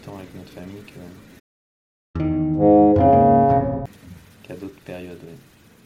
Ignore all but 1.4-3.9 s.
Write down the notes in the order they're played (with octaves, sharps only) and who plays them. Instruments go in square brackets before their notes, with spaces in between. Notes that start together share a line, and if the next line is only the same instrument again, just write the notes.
[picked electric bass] E2 D#3
[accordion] G#2
[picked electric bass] F2 A2 C4 [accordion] C#3
[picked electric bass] C#2 G#2 A#3
E1 A1 C3